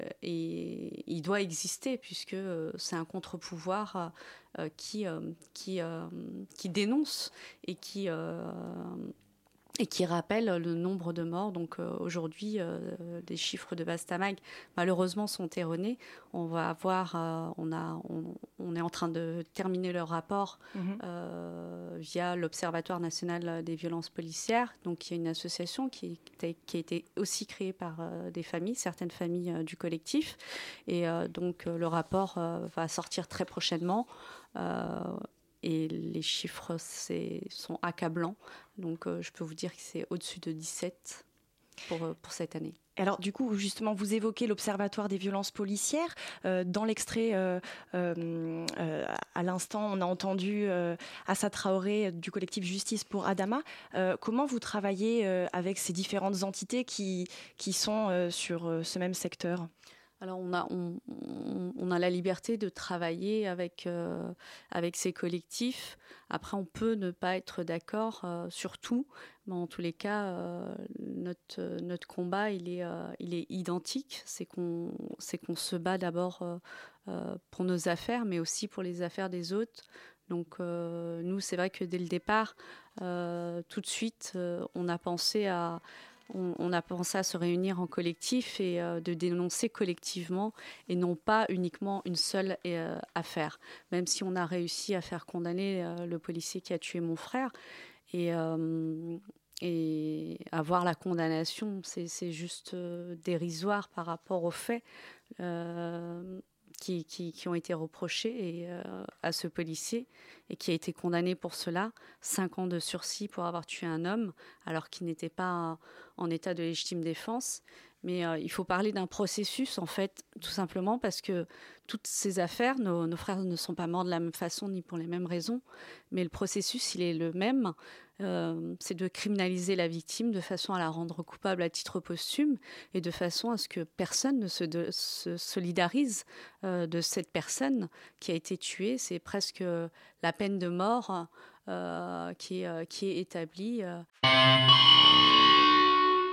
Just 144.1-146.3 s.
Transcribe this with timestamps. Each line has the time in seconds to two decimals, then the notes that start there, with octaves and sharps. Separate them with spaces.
144.24 C3 F#7
144.68 F#4 C6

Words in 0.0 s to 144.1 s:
et, il doit exister puisque c'est un contre-pouvoir qui, qui, qui dénonce et qui et qui rappelle le nombre de morts. Donc euh, aujourd'hui, euh, les chiffres de Bastamag malheureusement sont erronés. On va avoir, euh, on a, on, on, est en train de terminer le rapport mm -hmm. via l'Observatoire national des violences policières. Donc il y a une association qui, qui a été aussi créée par des familles, certaines familles du collectif, et donc le rapport va sortir très prochainement et les chiffres sont accablants. Donc euh, je peux vous dire que c'est au-dessus de 17 pour, euh, pour cette année. Alors du coup, justement, vous évoquez l'Observatoire des violences policières. Euh, dans l'extrait, à l'instant, on a entendu Assa Traoré du collectif Justice pour Adama. comment vous travaillez avec ces différentes entités qui sont sur ce même secteur? Alors on a, on, on, a la liberté de travailler avec, euh, avec ces collectifs. Après, on peut ne pas être d'accord euh, sur tout, mais en tous les cas, euh, notre, notre combat, il est, il est identique. C'est qu'on qu'on se bat d'abord pour nos affaires, mais aussi pour les affaires des autres. Donc nous, c'est vrai que dès le départ, tout de suite, on a pensé à on, a pensé à se réunir en collectif et euh, de dénoncer collectivement et non pas uniquement une seule euh, affaire. Même si on a réussi à faire condamner euh, le policier qui a tué mon frère et, et avoir la condamnation, c'est juste dérisoire par rapport aux faits. Qui, ont été reprochés euh, à ce policier et qui a été condamné pour cela, cinq ans de sursis pour avoir tué un homme alors qu'il n'était pas en état de légitime défense. Mais euh, il faut parler d'un processus, en fait, tout simplement parce que toutes ces affaires, nos, frères ne sont pas morts de la même façon ni pour les mêmes raisons, mais le processus, il est le même. Euh, c'est de criminaliser la victime de façon à la rendre coupable à titre posthume et de façon à ce que personne ne se, solidarise euh, de cette personne qui a été tuée. C'est presque la peine de mort euh, qui, est, qui est établie